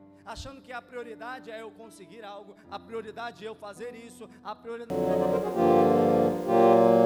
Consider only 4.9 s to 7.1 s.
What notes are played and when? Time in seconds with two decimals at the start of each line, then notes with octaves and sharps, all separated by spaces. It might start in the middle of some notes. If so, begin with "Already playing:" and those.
Already playing: F2 D3 F#3
5.08 C#5 D#5
5.20 C5 D5
5.32 A#4 C5
5.43 F#4 G#4
5.54 G2 D3 F3 A#3 F4 G4
6.46 A#2 F#3 A#3 F4 G4